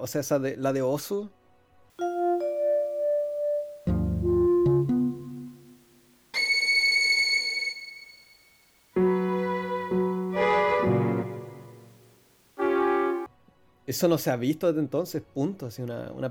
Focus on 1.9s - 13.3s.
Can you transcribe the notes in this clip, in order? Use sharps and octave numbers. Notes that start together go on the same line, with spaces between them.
F4 F5
D5
D2 G2 F3
F4
C#3
B3
C#7
F#3 B4
F#3
G#4 B4 D5
A#2 C#3 F#3
C#4 F4 G4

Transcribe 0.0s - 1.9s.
o sea esa de, la de Osu.